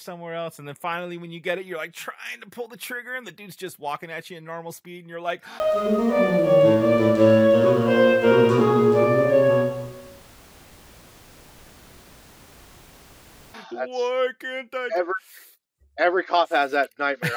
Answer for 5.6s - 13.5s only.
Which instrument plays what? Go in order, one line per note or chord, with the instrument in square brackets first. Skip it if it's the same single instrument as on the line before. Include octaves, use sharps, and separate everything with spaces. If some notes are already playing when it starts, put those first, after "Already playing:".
Already playing: [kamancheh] D#5
[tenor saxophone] G#3
A3
A#3
[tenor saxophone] B3 [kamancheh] D5
[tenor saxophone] F#3
F3
E3
[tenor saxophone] D#3 [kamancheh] C#5
[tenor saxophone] A2
[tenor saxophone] A#2 [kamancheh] D5
[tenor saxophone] A2
[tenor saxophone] A2 [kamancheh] C#5
[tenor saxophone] A#2
B2
A#2
[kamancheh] C5
[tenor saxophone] A#2 [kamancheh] A#4
[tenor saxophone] B2
A#2
B2
[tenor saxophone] A#2 [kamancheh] G#4
[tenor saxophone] B2
A#2
[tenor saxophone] A#2 [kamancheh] D5
[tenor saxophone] B2
C3
C#3
[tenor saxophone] C3 [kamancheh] C#5
[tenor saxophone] B2